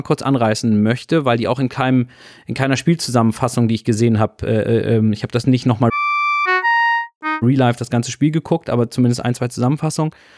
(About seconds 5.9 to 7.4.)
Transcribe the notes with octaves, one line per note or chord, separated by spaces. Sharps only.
D6
F#4
A#5
D#4